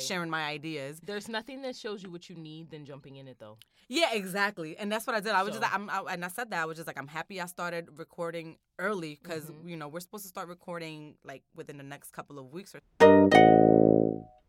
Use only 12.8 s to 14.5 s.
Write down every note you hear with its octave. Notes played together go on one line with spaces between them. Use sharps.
G2 D4 A#4 D#5
A1 D#5 F#5